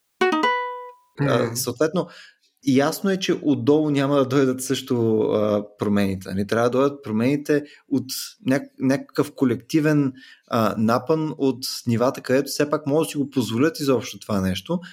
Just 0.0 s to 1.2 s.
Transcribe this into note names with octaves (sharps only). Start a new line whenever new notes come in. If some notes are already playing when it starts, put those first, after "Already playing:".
F#4
D#4
B4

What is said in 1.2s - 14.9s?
А, съответно, ясно е, че отдолу няма да дойдат също а, промените. Не нали? трябва да дойдат промените от ня- някакъв колективен а, напън от нивата, където все пак могат да си го позволят изобщо това нещо,